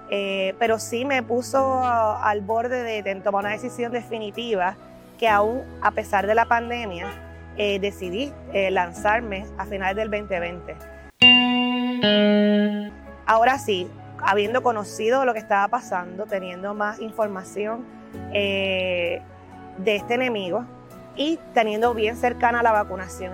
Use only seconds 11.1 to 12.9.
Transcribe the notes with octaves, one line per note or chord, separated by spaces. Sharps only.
B3 F7
G#3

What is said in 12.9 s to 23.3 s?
Ahora sí, habiendo conocido lo que estaba pasando, teniendo más información eh, de este enemigo y teniendo bien cercana la vacunación.